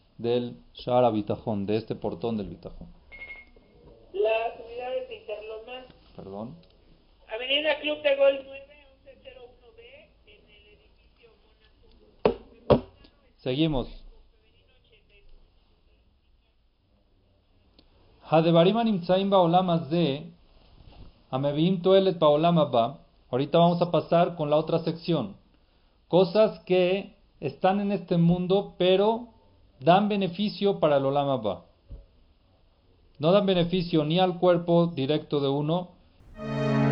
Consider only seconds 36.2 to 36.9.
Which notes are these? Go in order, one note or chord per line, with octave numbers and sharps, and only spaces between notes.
C#3 A3 D#5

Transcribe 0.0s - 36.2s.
del Shara Bitajón, de este portón del Bitajón. Las unidades de Interlomas. Perdón. Avenida Club de Gol 9101B en el edificio Mónaco. Seguimos. Hadebarim Animtzaim Baolam de Amevim Toelet Baolam Abba. Ahorita vamos a pasar con la otra sección. Cosas que están en este mundo, pero dan beneficio para el Olam Abba. No dan beneficio ni al cuerpo directo de uno,